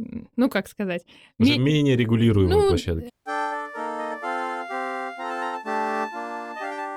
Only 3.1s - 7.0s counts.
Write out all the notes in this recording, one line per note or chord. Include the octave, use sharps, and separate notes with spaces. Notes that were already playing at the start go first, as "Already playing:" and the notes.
D4 A4 G5
D5
A#3 D#4 A4 A#4
D#5
D5
C4 F4 A4 F5
C4 G4
C4 F4 A4 A#5
A5
A#5
A5
A3 D4 G4 A5
A#3 D4 F4
D#5
D4 G4 F5
G5
A5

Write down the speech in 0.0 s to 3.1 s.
ну, как сказать... Уже ме... менее регулируемые ну, площадки.